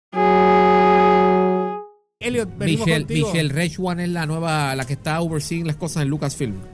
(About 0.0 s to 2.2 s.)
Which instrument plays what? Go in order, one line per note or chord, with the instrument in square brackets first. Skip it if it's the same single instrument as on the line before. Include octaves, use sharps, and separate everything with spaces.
[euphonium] F#3 [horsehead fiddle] G#4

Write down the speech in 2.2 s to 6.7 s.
Elliot, venimos Michelle, contigo. Michelle Rechwan es la nueva, la que está overseeing las cosas en Lucasfilm.